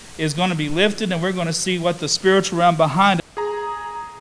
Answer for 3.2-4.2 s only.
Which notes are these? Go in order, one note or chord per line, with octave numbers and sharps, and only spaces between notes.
G#4 A#5